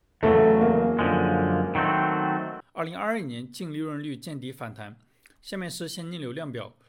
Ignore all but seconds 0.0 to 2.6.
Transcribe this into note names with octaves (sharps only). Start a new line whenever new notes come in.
E2 C#3 F#3 A3
A#3
F#2 D3 F3 G#3
D#3 F#3 A3 C4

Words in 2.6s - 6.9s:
二零二二年净利润率见底反弹。下面是现金流量表。